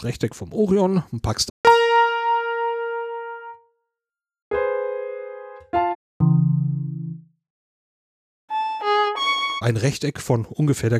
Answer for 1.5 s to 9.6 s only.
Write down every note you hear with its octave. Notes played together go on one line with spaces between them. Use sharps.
A#4 A#5
G#4 B4 C5
F4 F5 A5
C#3 E3
A5
G#4
C#6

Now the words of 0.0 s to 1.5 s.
Rechteck vom Orion und packst